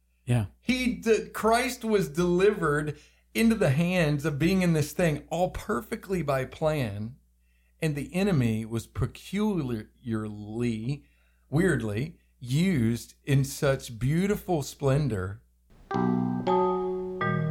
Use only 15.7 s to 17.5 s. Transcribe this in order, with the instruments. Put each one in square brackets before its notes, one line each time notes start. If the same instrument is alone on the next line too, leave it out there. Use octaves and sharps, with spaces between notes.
[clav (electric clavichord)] B1 G4
[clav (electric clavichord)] F#3 [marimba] G#5 A5 D#6
[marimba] A#2 D#3 G3